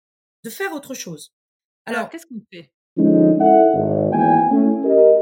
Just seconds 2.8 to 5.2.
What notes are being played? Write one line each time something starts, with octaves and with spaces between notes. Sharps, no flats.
D3 F3 G#3 C#4 D#4
E4 A4 E5 F#5
G#1
G#1 E2 A#3 G5 G#5
A3 C#4 E4
G4 A#4 D#5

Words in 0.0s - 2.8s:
de faire autre chose. Alors, qu'est-ce qu'on fait?